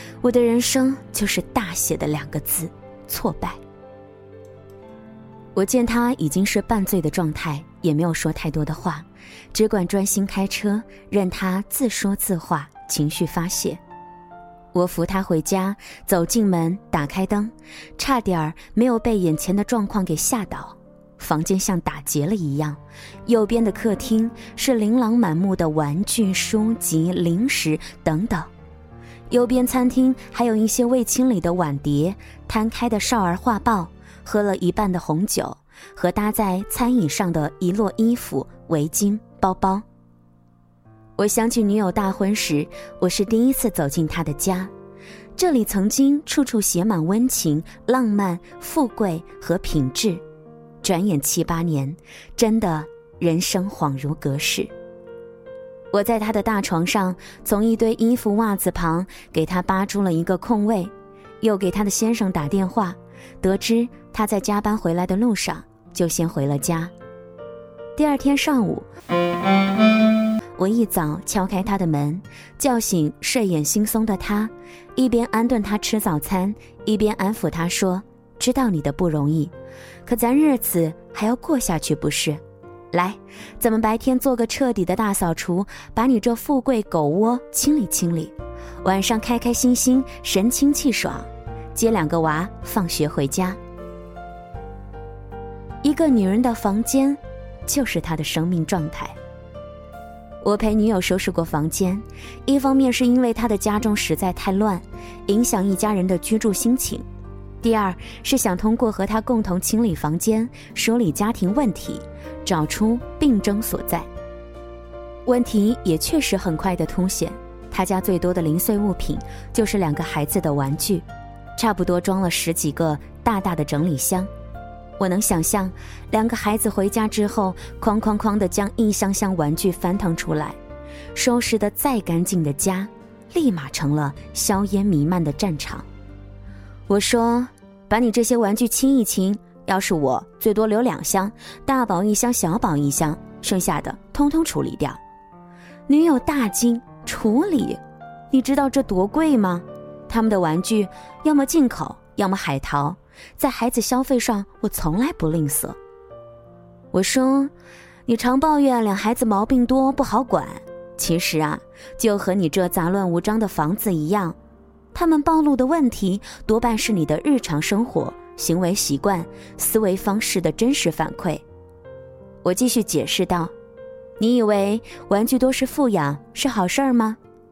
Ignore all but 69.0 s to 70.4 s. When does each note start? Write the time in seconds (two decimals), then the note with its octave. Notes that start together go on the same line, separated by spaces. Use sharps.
69.09 F3
69.44 G3
69.78 A3